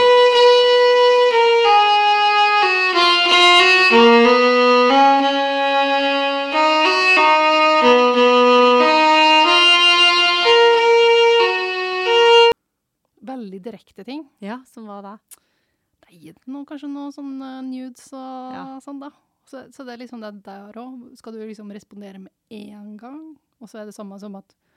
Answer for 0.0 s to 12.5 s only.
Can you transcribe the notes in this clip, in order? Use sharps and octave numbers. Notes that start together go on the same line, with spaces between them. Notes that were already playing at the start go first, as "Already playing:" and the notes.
Already playing: B4
B4
A#4
G#4
F#4
F4
F4
F#4
A#3
B3
C#4
C#4
D#4
F#4
D#4
B3
B3
D#4
F4
A#4
A#4
F#4
A#4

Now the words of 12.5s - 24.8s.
veldig direkte ting. Ja, Som hva da? Nei, noe, kanskje noe sånn eh, nudes og Ja. sånn, da. Så, så det er liksom det der òg. Skal du liksom respondere med én gang? Og så er det samme som at